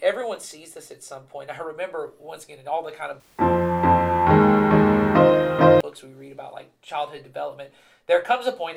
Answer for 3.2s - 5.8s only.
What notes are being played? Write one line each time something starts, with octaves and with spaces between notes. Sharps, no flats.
F2 F3 C4
F2 F3 C4
D#2 D#3 G#3
D#2 D#3 G#3
D#3 C4 F4 C5 D#5
D#3 C4 F4 C5 D#5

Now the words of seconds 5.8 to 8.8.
books we read about like childhood development, there comes a point.